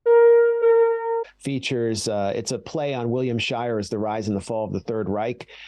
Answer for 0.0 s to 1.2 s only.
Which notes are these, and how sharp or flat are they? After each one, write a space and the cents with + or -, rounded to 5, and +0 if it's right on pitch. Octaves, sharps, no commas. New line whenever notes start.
A#4 +10
A#4 -25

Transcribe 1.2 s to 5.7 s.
features uh, it's a play on William Shirer's The Rise and the Fall of the Third Reich.